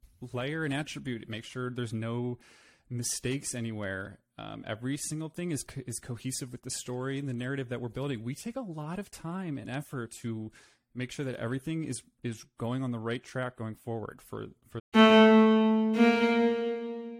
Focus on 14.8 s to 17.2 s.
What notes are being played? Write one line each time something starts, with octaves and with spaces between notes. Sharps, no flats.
A3
A#3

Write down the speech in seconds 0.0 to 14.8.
layer and attribute, make sure there's no mistakes anywhere. Um, every single thing is co- is cohesive with the story and the narrative that we're building. We take a lot of time and effort to make sure that everything is is going on the right track going forward for for